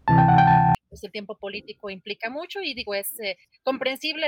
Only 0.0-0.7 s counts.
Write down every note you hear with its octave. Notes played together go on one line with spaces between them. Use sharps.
D2 C3 E3 A5
G5
F#5
G5
A5